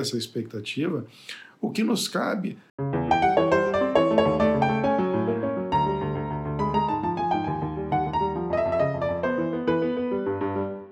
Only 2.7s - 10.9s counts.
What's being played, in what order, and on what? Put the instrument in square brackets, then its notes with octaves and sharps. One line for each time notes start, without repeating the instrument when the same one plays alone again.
[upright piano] C#3
E2
E3 G5
G3 F#5
E3 C#5
G3 C5
G3
D5
C4
E3 C#5
A3
C#5
D#2
A3 D5
C#3
G5
A3
C#4 G#5
F#3
A2
A#3
C#4
F#3
D2 A#5
G3
D2
D2
D2
D2
G#3 B5
G#3 A#5
G#2 A5
F3 A5
F3 G#5
G#2 G5
D#2 G#5
D#2
G3
D#2 F#5
D#2
A#5
G3
F3
F2 D#5
E5
F2
E5
C#3 D#5
F2
D5
F2
B3 C5
E3
B3
E3 B4
B3
B3
G3
G2
G2
G3